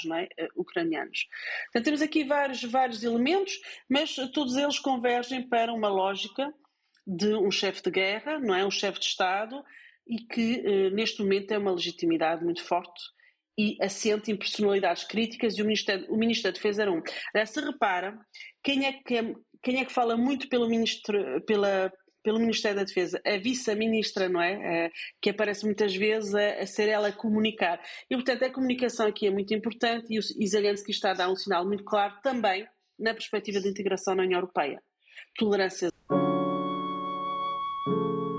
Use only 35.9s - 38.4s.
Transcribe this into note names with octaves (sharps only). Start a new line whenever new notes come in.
D3 F#3 C#4 F4 C#6
C#3 F3 A3